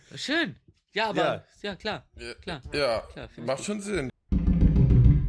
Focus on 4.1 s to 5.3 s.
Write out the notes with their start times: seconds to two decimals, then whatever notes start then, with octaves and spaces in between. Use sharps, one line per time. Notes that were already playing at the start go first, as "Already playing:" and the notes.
4.32 F3
4.47 F3
4.61 D#3
4.76 C3
4.90 B2
5.04 D3